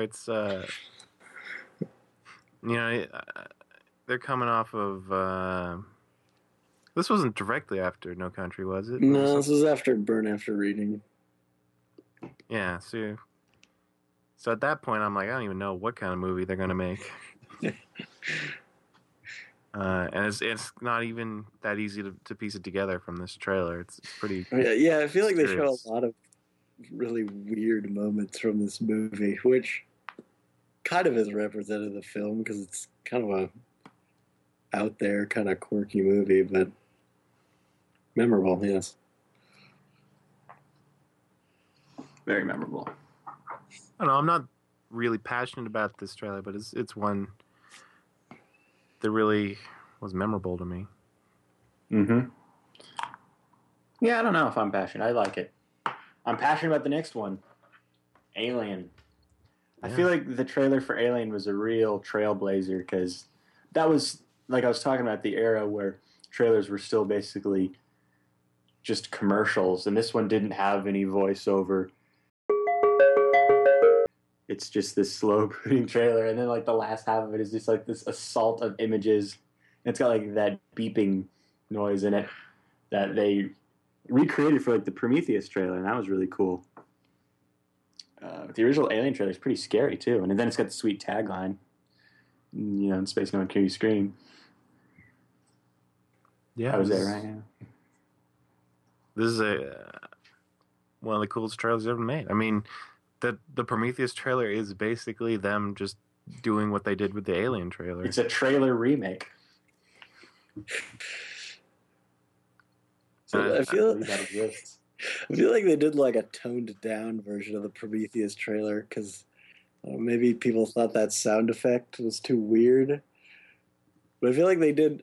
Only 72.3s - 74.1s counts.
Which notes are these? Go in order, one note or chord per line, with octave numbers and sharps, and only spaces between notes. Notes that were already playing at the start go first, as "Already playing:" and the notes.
G#4
F5
G#4
C#5
G#4
F5
G#4
C#5
A#4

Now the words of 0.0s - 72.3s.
It's uh, you know, uh, they're coming off of. Uh, this wasn't directly after No Country, was it? no, this was after Burn After Reading. Yeah. So, so at that point, I'm like, I don't even know what kind of movie they're gonna make. Uh, and it's it's not even that easy to, to piece it together from this trailer. It's, it's pretty. Yeah, yeah, I feel like they show a lot of really weird moments from this movie, which kind of is representative of the film because it's kind of a out there, kind of quirky movie, but memorable. Yes. Very memorable. I don't know. I'm not really passionate about this trailer, but it's it's one that really was memorable to me. Mm-hmm. Yeah, I don't know if I'm passionate. I like it. I'm passionate about the next one, Alien. I feel like the trailer for Alien was a real trailblazer because that was like I was talking about the era where trailers were still basically just commercials, and this one didn't have any voiceover.